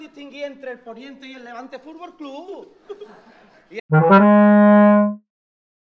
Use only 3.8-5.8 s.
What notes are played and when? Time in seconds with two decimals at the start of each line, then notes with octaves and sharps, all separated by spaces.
3.92 D#3
4.01 E3
4.10 G3
4.19 G#3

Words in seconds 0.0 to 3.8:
distinguir entre el Poniente y el Levante Fútbol Club. Y